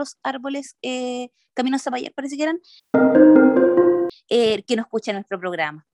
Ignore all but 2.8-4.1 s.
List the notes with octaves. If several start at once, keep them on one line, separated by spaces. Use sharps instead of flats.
C4 A#4 D#5
D#4 C5
C4 A#4
F4 C5
F4